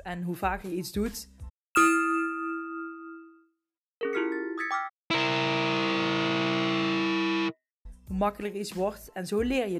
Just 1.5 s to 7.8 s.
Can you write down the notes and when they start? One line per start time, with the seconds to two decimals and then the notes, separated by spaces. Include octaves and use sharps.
1.75 E4 D#6 F6 E7
4.01 C#4 G#4 A#4
4.13 E4 F4 G4 F6 B6 C#7
4.32 A6
4.58 D#6 E6 G#6 A6 B6 C#7
4.71 G5 D6 E6 F6 B6
5.11 E4 A#4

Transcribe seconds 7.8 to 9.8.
hoe makkelijker iets wordt. En zo leer je.